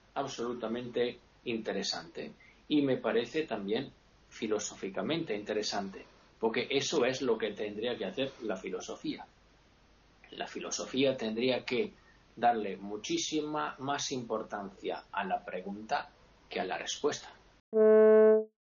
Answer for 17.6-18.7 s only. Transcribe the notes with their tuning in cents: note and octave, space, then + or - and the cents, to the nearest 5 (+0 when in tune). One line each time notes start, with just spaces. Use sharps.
A3 -25